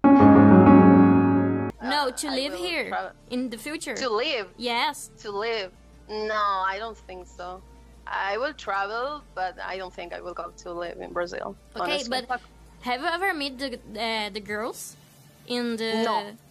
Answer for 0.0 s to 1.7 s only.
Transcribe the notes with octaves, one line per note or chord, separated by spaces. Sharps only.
C#4
G#2
G#2
F#3
C#4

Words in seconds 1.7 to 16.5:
no, Uh, to I live here travel- in the future. To live. yes. To live. No, I don't think so. I will travel, but I don't think I will go to live in Brazil. Okay, honestly. but have you ever met the uh, the girls in the No.